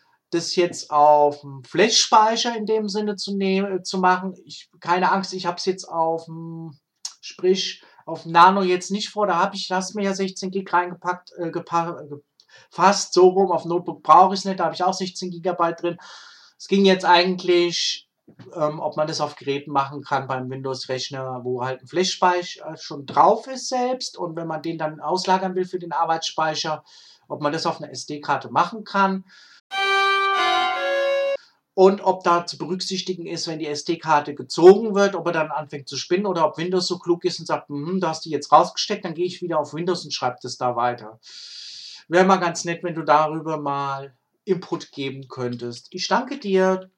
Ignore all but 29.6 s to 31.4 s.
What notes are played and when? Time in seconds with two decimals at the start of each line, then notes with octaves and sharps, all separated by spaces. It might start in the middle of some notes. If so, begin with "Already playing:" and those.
29.72 G4 G5
30.34 F4 F#5
30.74 C#5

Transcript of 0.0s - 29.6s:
das jetzt auf dem Flash-Speicher in dem Sinne zu, nehmen, zu machen. Ich, keine Angst, ich habe es jetzt auf dem, sprich, auf Nano jetzt nicht vor, da habe ich, hast mir ja 16 Gig reingepackt, äh, fast so rum. Auf Notebook brauche ich es nicht, da habe ich auch 16 GB drin. Es ging jetzt eigentlich, ähm, ob man das auf Geräten machen kann beim Windows-Rechner, wo halt ein Flash-Speicher schon drauf ist selbst und wenn man den dann auslagern will für den Arbeitsspeicher, ob man das auf einer SD-Karte machen kann